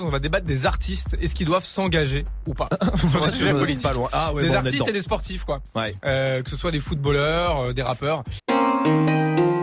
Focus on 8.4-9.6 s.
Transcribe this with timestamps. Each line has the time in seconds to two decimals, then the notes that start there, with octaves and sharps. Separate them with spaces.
8.48 A#3 C4 C#4 C5
8.85 D#3
9.07 D#5 G5 B5
9.37 F3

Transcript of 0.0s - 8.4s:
On va débattre des artistes. Est-ce qu'ils doivent s'engager ou pas Sur des sujets c'est politiques. pas loin. Ah ouais, des bon, artistes et des sportifs, quoi. Ouais. Euh, que ce soit des footballeurs, euh, des rappeurs.